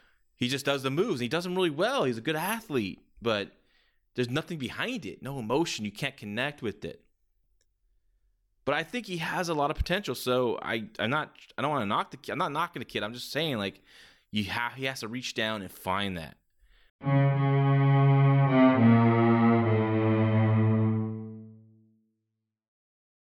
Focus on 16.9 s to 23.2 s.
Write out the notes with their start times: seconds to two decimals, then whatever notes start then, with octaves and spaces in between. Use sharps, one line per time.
17.05 C#3
17.33 C#3
18.49 C3
18.77 A#2
19.63 A2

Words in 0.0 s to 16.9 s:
he just does the moves. He does them really well. He's a good athlete, but there's nothing behind it. No emotion. You can't connect with it. But I think he has a lot of potential. So I, I'm not. I don't want to knock the. kid. I'm not knocking the kid. I'm just saying like, you have. He has to reach down and find that